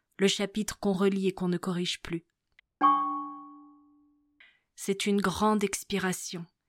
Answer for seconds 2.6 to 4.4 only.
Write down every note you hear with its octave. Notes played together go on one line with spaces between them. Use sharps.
D4 G5 G#5 C#6 D#6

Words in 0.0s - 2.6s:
le chapitre qu'on relit et qu'on ne corrige plus.